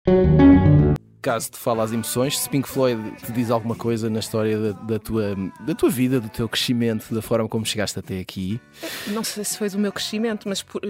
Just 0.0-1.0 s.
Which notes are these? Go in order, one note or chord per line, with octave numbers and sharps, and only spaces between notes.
F#3
D#2
C#4
F#2
D3
D2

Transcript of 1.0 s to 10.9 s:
caso te fala as emoções, se Pink Floyd te diz alguma coisa na história da, da, tua, da tua vida, do teu crescimento, da forma como chegaste até aqui. Não sei se foi do meu crescimento, mas